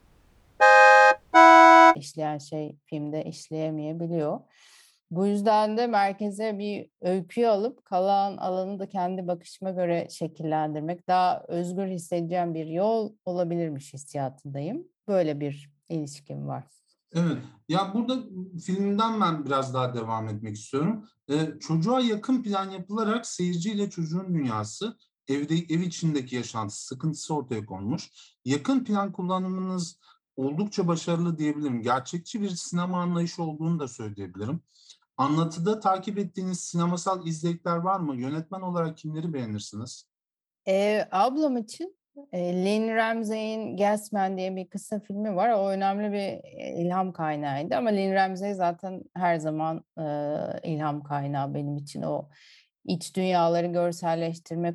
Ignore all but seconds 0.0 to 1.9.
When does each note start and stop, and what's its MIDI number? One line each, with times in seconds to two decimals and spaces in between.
0.61 1.10 72
0.61 1.10 75
0.61 1.10 80
1.34 1.90 64
1.34 1.90 78